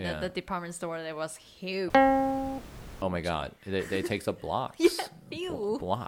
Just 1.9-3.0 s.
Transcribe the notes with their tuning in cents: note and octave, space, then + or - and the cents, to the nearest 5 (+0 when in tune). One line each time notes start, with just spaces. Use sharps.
C4 +45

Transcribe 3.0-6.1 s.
Oh my God, it, it takes up blocks. Yeah, few, blocks.